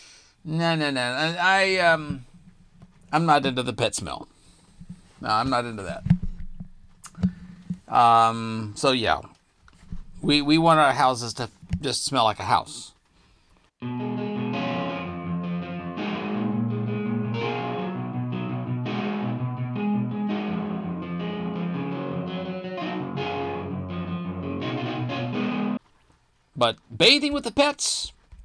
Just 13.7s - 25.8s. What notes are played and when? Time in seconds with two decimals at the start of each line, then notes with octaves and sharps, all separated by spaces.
13.82 B2
14.00 G#3
14.18 G#3
14.36 B2
14.53 F2 C#4 F4
14.71 F2
14.89 F3
15.07 F2
15.26 F2
15.44 F3
15.62 F3
15.79 F2
15.97 G#3 D#4 F#4
16.16 G#3
16.34 A#2
16.52 A#2
16.70 G#3
16.87 G#3
17.06 A#2
17.24 A#2
17.34 A#4
17.41 B2 F4 G#4
17.59 F#3
17.78 F#3
17.95 B2
18.14 B2
18.32 F#3
18.49 B2
18.67 B2
18.85 G#3 D#4 F#4
19.03 G#3
19.22 B2
19.40 B2
19.58 B2
19.75 G#3
19.94 B2
20.11 G#3
20.29 G#3 D#4 F#4
20.48 F2
20.65 F2
20.84 F2
21.02 F3
21.19 G#3
21.38 F2
21.55 F3
21.74 C#3
21.92 F#3
22.10 F2
22.27 F#3
22.45 F#3
22.64 F#3
22.77 F4
22.81 F#3 D#4 F#4
23.00 C#3
23.17 F#2 F4 G#4
23.36 C#3
23.53 F#2
23.71 F#2
23.90 F3
24.07 F3
24.25 F#2
24.43 C#3
24.61 B2 D#4 F#4
24.77 B2 F4
24.85 D#4 F#4
24.98 B2
25.09 C#4 F4
25.15 B2
25.33 G#3 B3 D#4
25.51 G#3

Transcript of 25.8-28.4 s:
But bathing with the pets,